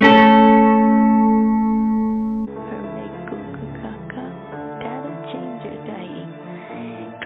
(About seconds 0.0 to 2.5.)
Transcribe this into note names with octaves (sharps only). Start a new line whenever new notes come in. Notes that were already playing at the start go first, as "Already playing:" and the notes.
A3 C#4 A4